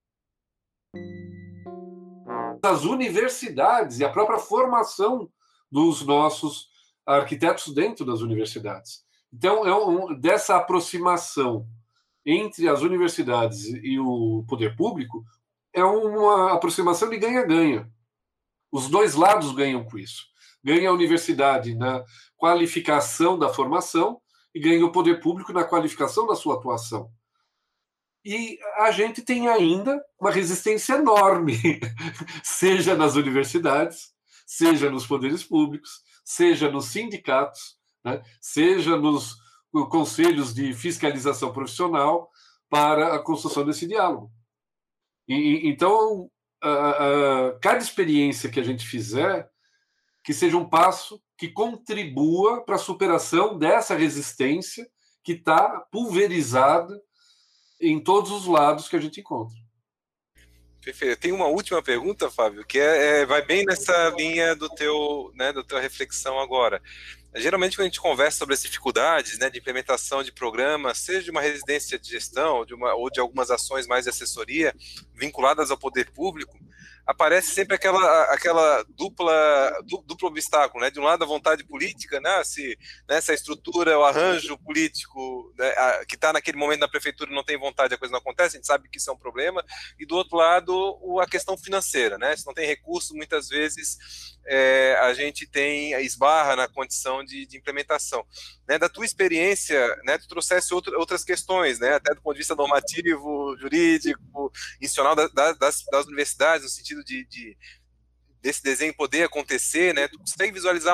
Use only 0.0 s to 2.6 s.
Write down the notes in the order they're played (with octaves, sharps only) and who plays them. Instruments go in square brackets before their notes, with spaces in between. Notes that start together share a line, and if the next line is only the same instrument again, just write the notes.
[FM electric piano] G2 F3 B6
F#3 F4
[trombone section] B1 A#2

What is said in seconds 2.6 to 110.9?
as universidades e a própria formação dos nossos arquitetos dentro das universidades. Então, é um, dessa aproximação entre as universidades e o poder público é uma aproximação de ganha-ganha. Os dois lados ganham com isso. Ganha a universidade na qualificação da formação e ganha o poder público na qualificação da sua atuação. E a gente tem ainda uma resistência enorme, seja nas universidades, seja nos poderes públicos, seja nos sindicatos, né, seja nos conselhos de fiscalização profissional para a construção desse diálogo. E, então, a, a, cada experiência que a gente fizer, que seja um passo que contribua para a superação dessa resistência que está pulverizada em todos os lados que a gente encontra. Perfeito. Tem uma última pergunta, Fábio, que é, é, vai bem nessa linha do teu, né, da tua reflexão agora. Geralmente, quando a gente conversa sobre as dificuldades né, de implementação de programas, seja de uma residência de gestão de uma, ou de algumas ações mais de assessoria vinculadas ao poder público, aparece sempre aquela, aquela dupla, duplo obstáculo, né? De um lado a vontade política, né? Se nessa né, estrutura, o arranjo político né, a, que está naquele momento na prefeitura não tem vontade, a coisa não acontece, a gente sabe que isso é um problema. E do outro lado, o, a questão financeira, né? Se não tem recurso, muitas vezes é, a gente tem esbarra na condição de, de implementação. Né, da tua experiência, né, tu trouxesse outro, outras questões, né, até do ponto de vista normativo, jurídico, institucional da, da, das, das universidades, no sentido de, de desse desenho poder acontecer, né? Tu consegue visualizar